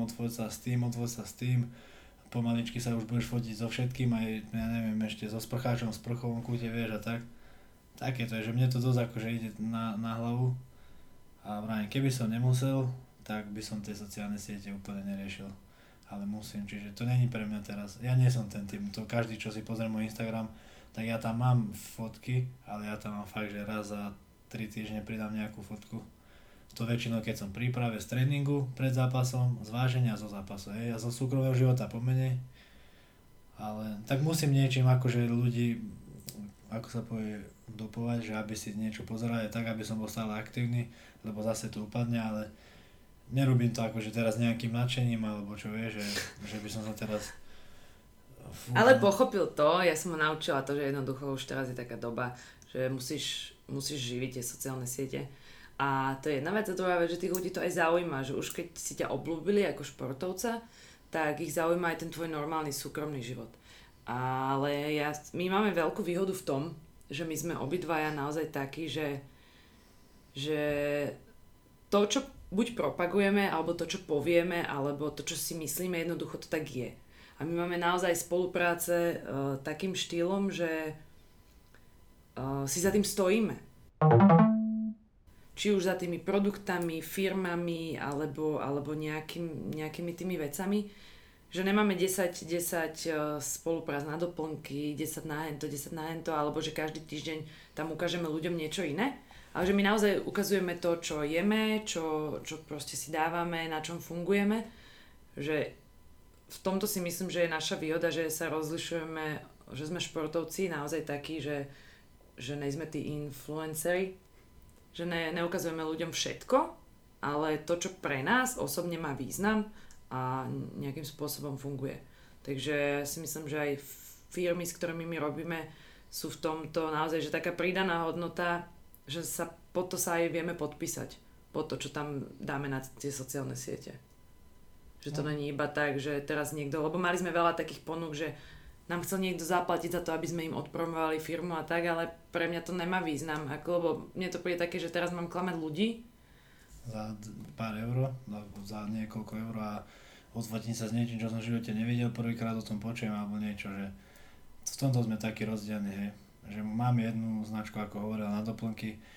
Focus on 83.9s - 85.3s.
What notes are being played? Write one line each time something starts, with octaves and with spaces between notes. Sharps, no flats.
D#3
A#2
G3
E3
A3